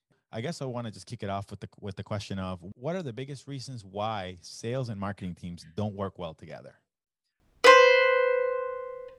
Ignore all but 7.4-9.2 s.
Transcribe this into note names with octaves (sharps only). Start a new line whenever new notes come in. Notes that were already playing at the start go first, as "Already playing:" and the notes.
B4 C5